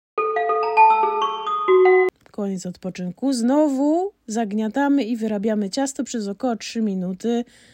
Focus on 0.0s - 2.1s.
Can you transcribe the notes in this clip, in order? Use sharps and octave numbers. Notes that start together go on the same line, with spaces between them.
A4
F5
A4
A#5
A5
E6
G#4
C#6
D#6
F#4
F#5